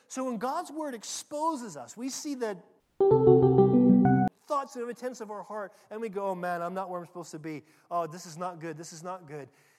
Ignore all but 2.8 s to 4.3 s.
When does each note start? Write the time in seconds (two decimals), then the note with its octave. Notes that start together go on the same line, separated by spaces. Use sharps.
3.00 G4
3.11 C3 A4
3.27 C3 F#4
3.42 C3 G4
3.58 G3 G4
3.73 B3
3.89 G3
4.05 C3 F#5